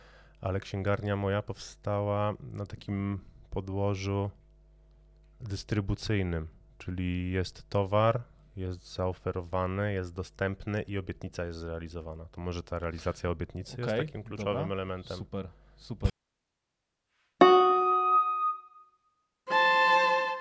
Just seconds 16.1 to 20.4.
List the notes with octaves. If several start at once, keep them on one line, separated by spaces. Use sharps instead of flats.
F#4 D#6
C5 A5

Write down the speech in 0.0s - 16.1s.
ale księgarnia moja powstała na takim podłożu dystrybucyjnym, czyli jest towar, jest zaoferowany, jest dostępny i obietnica jest zrealizowana. To może ta realizacja obietnicy jest Okej, takim kluczowym dobra. elementem. Super, super.